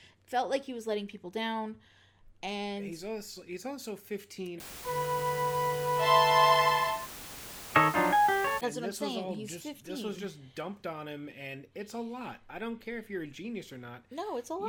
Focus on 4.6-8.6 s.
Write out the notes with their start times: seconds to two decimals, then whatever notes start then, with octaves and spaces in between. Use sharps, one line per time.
4.85 D3 B4 B5
5.99 E5 A5 C6
7.76 D#3 A4 C#5 D#5
7.94 F3 F#3 D4 D#4 F4
8.13 G#5
8.28 G4
8.44 A4 C#5